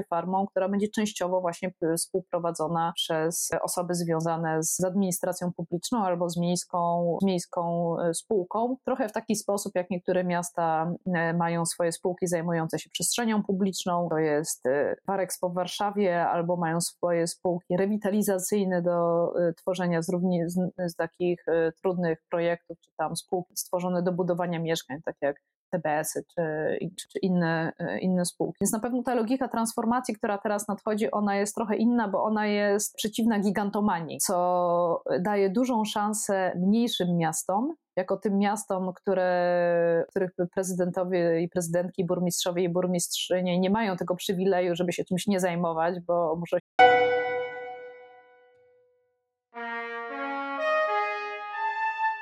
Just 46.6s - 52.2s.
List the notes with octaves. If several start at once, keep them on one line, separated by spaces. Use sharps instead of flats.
B4 F#5
A#3
C#4
D#5
G#4
A5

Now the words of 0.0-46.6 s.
farmą, która będzie częściowo właśnie współprowadzona przez osoby związane z administracją publiczną albo z miejską, z miejską e, spółką. Trochę w taki sposób, jak niektóre miasta e, mają swoje spółki zajmujące się przestrzenią publiczną, to jest Warexpo w Warszawie, albo mają swoje spółki rewitalizacyjne do tworzenia z, równi, z, takich y, trudnych projektów, czy tam spółki stworzone do budowania mieszkań, tak jak TBS-y czy, czy inne, y, inne spółki. Więc na pewno ta logika transformacji, która teraz nadchodzi, ona jest trochę inna, bo ona jest przeciwna gigantomanii, co daje dużą szansę mniejszym miastom, jako tym miastom, które, których prezydentowie i prezydentki, burmistrzowie i burmistrzynie nie mają tego przywileju, żeby się czymś nie zajmować, bo muszą